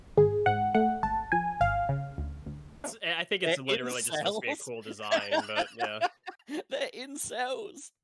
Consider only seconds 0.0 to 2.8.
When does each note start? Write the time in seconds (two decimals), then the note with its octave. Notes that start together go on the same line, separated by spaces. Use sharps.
0.17 G#1 G#4
0.46 G#2 F#5
0.75 A3 F#5
1.03 G#1 A5
1.32 F3 G#5
1.61 G#1 F5
1.89 C#3
2.18 D2
2.46 D2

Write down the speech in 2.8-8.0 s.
it's I think it's They're literally just supposed to be a cool design, but yeah. They're incels.